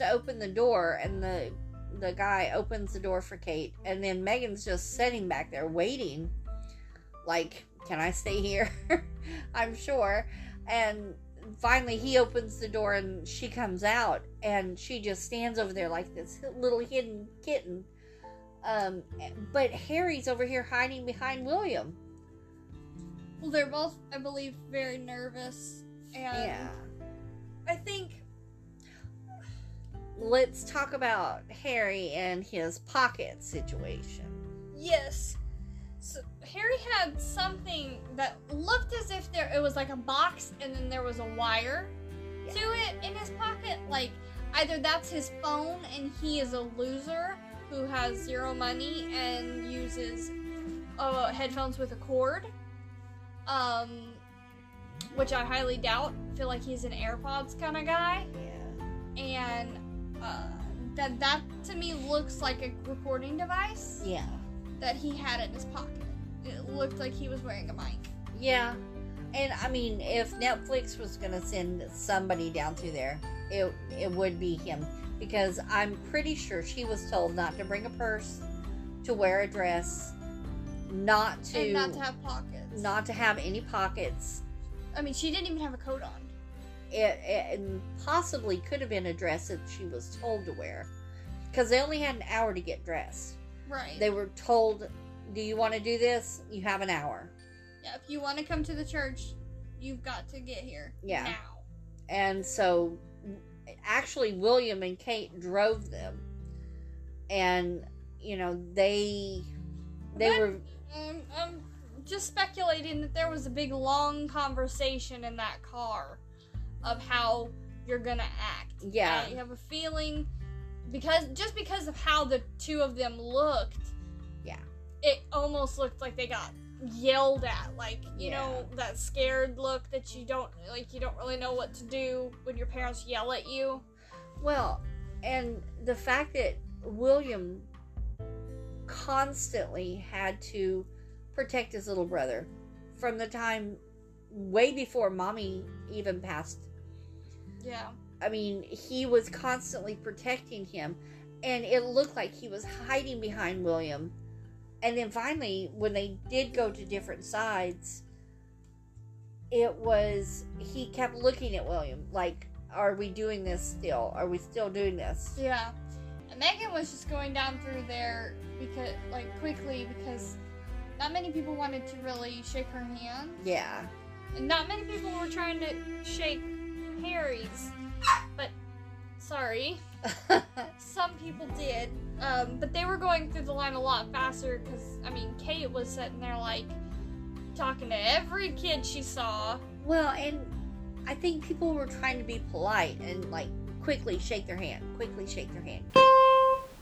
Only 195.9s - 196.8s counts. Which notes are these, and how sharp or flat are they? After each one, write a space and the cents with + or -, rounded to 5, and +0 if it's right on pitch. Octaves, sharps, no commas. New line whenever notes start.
C5 +15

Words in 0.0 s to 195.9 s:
to open the door, and the the guy opens the door for Kate, and then Meghan's just sitting back there waiting, like, "Can I stay here?" I'm sure. And finally, he opens the door, and she comes out, and she just stands over there like this little hidden kitten. Um, but Harry's over here hiding behind William. well, they're both, I believe, very nervous, and Yeah. I think Let's talk about Harry and his pocket situation. Yes. So Harry had something that looked as if there it was like a box and then there was a wire Yeah. to it in his pocket. Like either that's his phone and he is a loser who has zero money and uses uh, headphones with a cord. Um which I highly doubt. Feel like he's an AirPods kind of guy Yeah. and uh, that that to me looks like a recording device Yeah. that he had in his pocket. It looked like he was wearing a mic. Yeah. And I mean, if Netflix was going to send somebody down through there, it it would be him because I'm pretty sure she was told not to bring a purse, to wear a dress, not to and not to have pockets. not to have any pockets. I mean, she didn't even have a coat on. It, it and possibly could have been a dress that she was told to wear because they only had an hour to get dressed. Right. They were told, "Do you want to do this? You have an hour." yeah. If you want to come to the church, you've got to get here. Yeah. Now. and so actually william and kate drove them and you know they they But- were Um, I'm just speculating that there was a big long conversation in that car of how you're gonna act. Yeah. I have a feeling because just because of how the two of them looked. It almost looked like they got yelled at, like you Yeah. know that scared look that you don't like. You don't really know what to do when your parents yell at you. well and the fact that william constantly had to protect his little brother from the time way before mommy even passed Yeah. I mean, he was constantly protecting him, and it looked like he was hiding behind William. And then finally, when they did go to different sides, it was he kept looking at William like, "Are we doing this still? Are we still doing this?" Yeah. And Meghan was just going down through there because, like, quickly because not many people wanted to really shake her hand. Yeah, And not many people were trying to shake Harry's. But, sorry, some people did. Um, but they were going through the line a lot faster because, I mean, Kate was sitting there, like, talking to every kid she saw. well, and I think people were trying to be polite and like quickly shake their hand, quickly shake their hand,